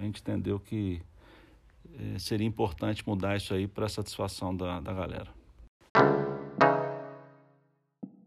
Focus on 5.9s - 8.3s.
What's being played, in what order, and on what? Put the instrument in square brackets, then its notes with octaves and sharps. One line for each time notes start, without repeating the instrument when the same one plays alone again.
[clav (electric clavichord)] C#2 D3 G3 A3
C#3 E3 D#4